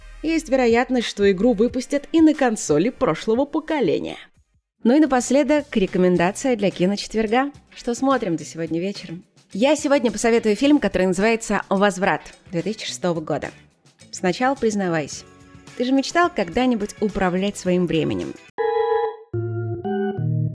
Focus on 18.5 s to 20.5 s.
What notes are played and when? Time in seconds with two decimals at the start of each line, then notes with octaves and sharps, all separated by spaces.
18.58 A4 A#4 G#5 B5
19.34 A2 F4
19.84 G#3 G4 F#5
20.17 A#2 D#3